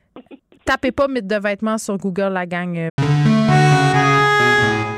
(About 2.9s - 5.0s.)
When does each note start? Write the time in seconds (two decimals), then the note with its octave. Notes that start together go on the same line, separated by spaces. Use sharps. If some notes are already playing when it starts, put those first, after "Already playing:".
2.98 C#3
3.02 D3
3.25 A3
3.48 D3 F#4
3.71 C#3
3.94 C#3 G#4
4.40 B2
4.57 B2
4.62 A2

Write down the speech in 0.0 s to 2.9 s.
tapez pas mythe de vêtements sur Google, la gang.